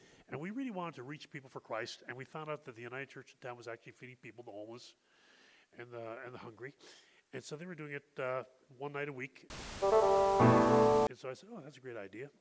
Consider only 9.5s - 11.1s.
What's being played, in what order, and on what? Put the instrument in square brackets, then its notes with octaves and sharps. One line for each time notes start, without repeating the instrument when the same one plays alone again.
[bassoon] G3
A3
G3
[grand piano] B2 A3 E4
[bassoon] D3